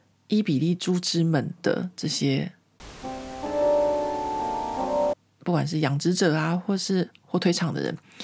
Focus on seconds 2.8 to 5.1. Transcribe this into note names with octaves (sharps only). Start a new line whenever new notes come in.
C4 G4 E5
D4 D#4 G#4 A4
F#3
A#3 G4
F#3 G3 C4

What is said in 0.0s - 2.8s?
伊比利猪之们的这些，